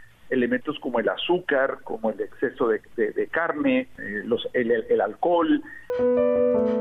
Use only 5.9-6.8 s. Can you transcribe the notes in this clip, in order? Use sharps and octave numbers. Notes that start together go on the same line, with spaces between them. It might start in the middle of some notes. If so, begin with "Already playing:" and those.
Already playing: B4
B3
D5
B3
A3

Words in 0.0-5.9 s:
Elementos como el azúcar, como el exceso de, carne, eh, el, alcohol,